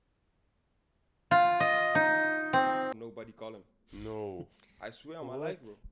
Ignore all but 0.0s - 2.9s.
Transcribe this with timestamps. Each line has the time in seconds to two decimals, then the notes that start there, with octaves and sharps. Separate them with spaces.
1.31 F4
1.60 D#5
1.95 D#4
2.53 C4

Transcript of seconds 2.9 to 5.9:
Nobody call him. No. I swear on my life, bro.